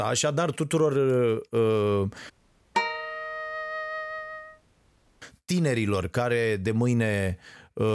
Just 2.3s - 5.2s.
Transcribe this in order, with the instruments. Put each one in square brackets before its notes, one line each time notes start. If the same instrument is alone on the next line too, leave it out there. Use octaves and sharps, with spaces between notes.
[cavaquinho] A#4 [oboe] D#5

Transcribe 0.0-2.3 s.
Așadar, tuturor uh,